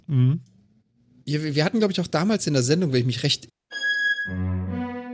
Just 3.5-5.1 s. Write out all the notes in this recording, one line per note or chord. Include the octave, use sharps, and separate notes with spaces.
G#6
F#2
B3